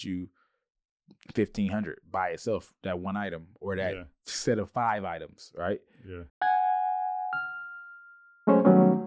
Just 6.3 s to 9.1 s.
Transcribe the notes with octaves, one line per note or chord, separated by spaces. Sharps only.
F#5 G#5 G#6
F6
F#3 G#3 A3 C#4 C5 C#5
D#3 F#3 G3 A3 B3 C#4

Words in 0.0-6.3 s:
you 1500 by itself, that one item or that Yeah. set of five items, right? Yeah,